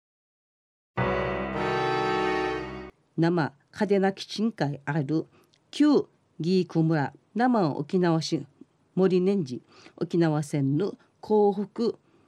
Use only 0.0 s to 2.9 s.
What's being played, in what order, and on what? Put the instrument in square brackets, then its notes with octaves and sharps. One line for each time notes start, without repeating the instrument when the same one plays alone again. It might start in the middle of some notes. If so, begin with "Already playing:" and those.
[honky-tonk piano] C2 [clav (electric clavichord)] F#3 B4 [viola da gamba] G#3
[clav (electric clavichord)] D#3 [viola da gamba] D#4 F#4 [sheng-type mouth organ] A4 G5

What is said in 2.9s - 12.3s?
生嘉手納基地会ある旧ギーク村生沖縄市森年次沖縄戦の幸福